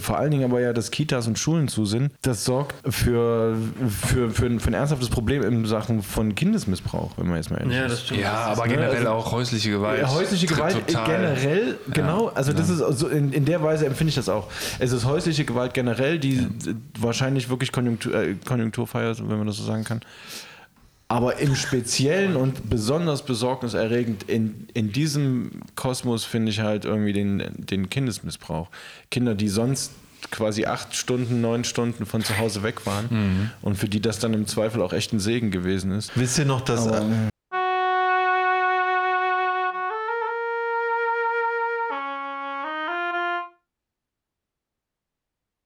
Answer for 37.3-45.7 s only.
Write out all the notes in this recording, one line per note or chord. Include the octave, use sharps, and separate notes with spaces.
F#4
F#4
A4
A#4
A4
A#4
C#4
D#4
F4
F4